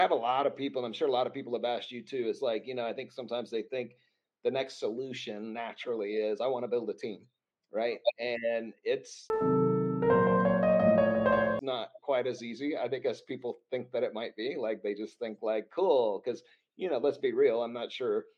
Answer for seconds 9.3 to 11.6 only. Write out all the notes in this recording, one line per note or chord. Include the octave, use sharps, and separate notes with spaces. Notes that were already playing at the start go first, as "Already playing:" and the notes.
Already playing: A4
C3 D#3 F#3
A#4
A#2 F#3 C5
C5
C#5
D#5
A2 F3 D#5
C#5
C#5
C5
C#5